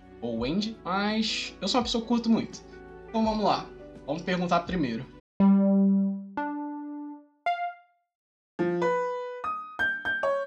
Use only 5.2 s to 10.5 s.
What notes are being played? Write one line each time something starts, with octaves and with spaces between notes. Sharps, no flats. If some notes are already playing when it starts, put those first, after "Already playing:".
G3
D4
F5
F3
B4
D#6
G6
G6
C#5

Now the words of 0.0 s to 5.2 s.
ou Wendy, mas eu sou uma pessoa que curto muito. Então vamos lá, vamos perguntar primeiro.